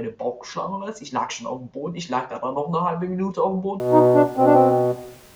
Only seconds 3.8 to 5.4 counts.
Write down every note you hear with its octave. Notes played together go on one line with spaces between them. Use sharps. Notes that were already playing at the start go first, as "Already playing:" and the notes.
Already playing: B2
D#4
D4
B2 C4
D4
C4